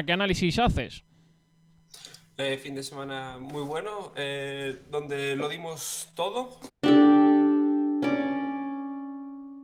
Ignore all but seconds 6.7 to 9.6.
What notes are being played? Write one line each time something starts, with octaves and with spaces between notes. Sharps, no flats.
D4 G4 A4
C#4 D5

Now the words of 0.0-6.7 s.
¿Qué análisis haces? fin de semana muy bueno, donde lo dimos todo.